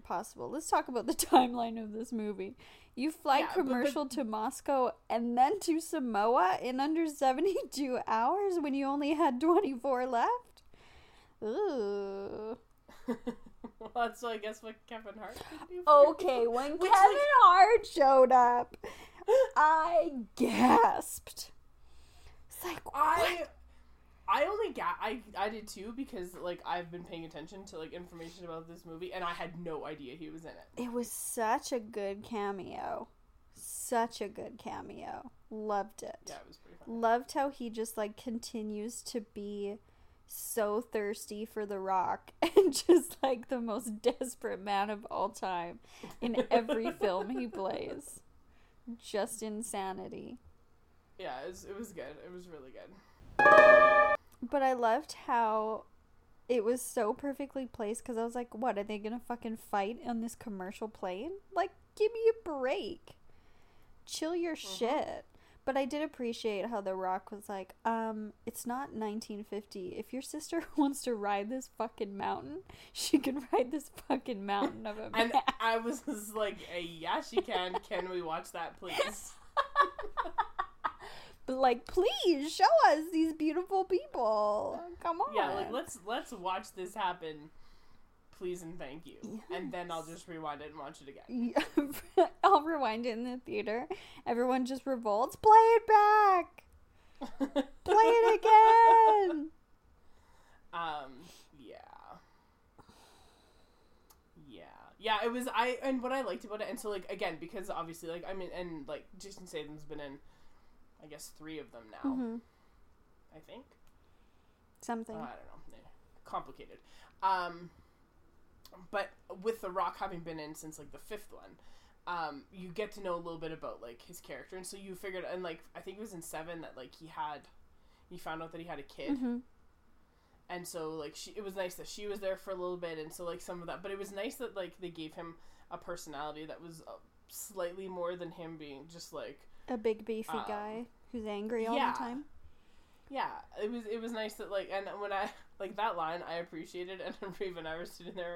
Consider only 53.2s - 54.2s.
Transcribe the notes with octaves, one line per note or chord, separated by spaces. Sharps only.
G#5
D5
D#5
D5